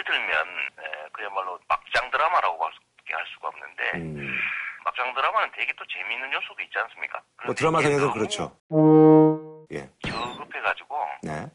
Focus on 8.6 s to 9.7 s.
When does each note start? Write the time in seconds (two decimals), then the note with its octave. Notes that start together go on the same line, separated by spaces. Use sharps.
8.71 D#3